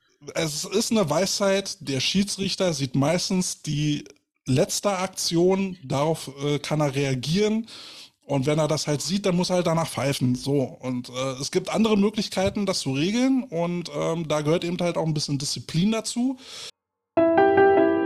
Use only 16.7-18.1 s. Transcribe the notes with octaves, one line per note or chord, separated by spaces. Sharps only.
E4 E5
G4 G5
G4 G5
E4 E5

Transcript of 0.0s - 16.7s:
es ist eine Weisheit, der Schiedsrichter sieht meistens die letzte Aktion, darauf äh, kann er reagieren. Und wenn er das halt sieht, dann muss er halt danach pfeifen. So. Und äh, es gibt andere Möglichkeiten, das zu regeln. Und ähm, da gehört eben halt auch ein bisschen Disziplin dazu.